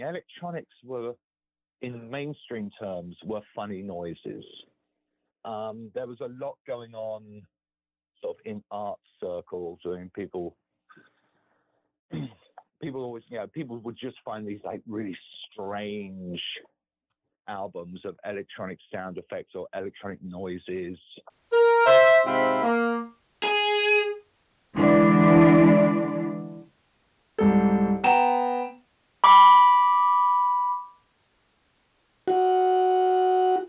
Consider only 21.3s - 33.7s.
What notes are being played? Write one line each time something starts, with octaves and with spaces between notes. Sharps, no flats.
A#4
C5 E5
G#2 C3 C4 F4 E5 B5
A#3
G#4
D3 E3 G#3 D4
C2 G#2 A4
B3 G5 A#5 E7
B5 D6
F#4